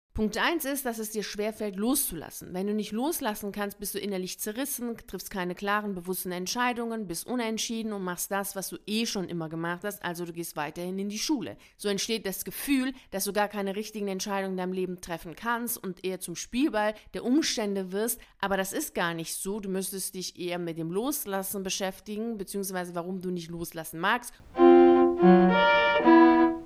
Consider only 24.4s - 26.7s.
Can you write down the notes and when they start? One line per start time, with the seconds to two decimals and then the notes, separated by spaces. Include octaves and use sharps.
24.56 C4 F4
25.18 F#3 F4
25.50 A#4 D5
26.02 B3 E4